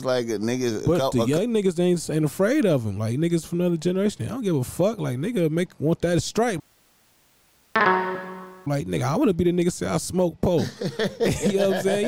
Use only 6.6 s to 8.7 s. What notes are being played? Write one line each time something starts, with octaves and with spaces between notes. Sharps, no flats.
A3
G#3
F#3